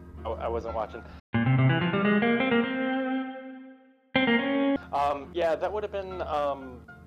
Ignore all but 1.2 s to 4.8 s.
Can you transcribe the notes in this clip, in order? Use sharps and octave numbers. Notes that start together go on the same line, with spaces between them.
A#2
C3
C3
E3
F3
G3
G#3
A#3
C4
A#3
C4
C4
A#3
C#4